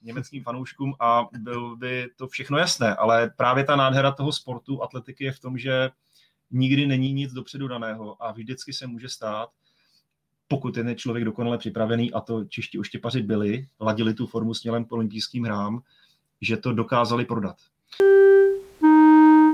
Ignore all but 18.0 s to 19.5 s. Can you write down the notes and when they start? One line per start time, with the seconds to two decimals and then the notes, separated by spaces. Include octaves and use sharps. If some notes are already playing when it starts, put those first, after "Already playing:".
Already playing: G4
18.83 D#4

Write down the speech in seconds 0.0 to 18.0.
německým fanouškům a byl by to všechno jasné. Ale právě ta nádhera toho sportu, atletiky je v tom, že nikdy není nic dopředu daného a vždycky se může stát, pokud je člověk dokonale připravený, a to čeští oštěpaři byli, ladili tu formu směrem k olympijským hrám, že to dokázali prodat.